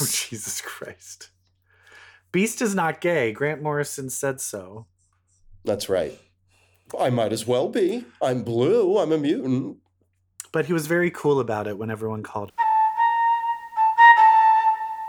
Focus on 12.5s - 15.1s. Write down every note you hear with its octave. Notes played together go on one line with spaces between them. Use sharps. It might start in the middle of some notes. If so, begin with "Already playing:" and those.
A#5
A5
A#5
A5
A#5
A5